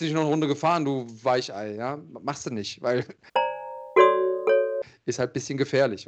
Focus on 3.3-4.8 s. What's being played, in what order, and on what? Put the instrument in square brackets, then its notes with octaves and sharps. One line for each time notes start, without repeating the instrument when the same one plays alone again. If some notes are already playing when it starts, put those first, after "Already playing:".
[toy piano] C5 D5 G#5 A#5
F#4 A4 C#5 D5 C6 D#6
A4 C#5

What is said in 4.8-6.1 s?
ist halt ein bisschen gefährlich.